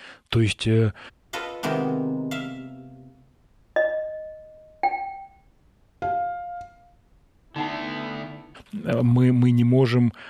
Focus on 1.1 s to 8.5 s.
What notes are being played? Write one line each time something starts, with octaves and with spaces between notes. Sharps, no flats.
F4 A4 B4 D#5 F5
C3 D#3 G#3 A#3 B3
E5 F5
D#5
G5
F5
D3 A3 B3 D#4 E4 F#5 A5